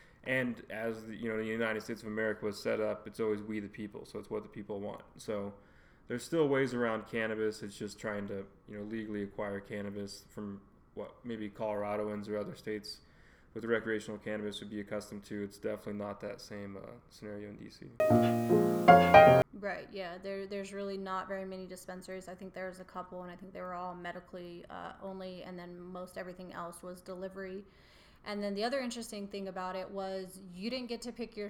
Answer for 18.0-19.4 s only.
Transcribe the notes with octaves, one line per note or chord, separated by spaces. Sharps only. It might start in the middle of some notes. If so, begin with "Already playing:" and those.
Already playing: D#5
A#2
F3 G#3
F2 C#5 F5
D#5 G5
C3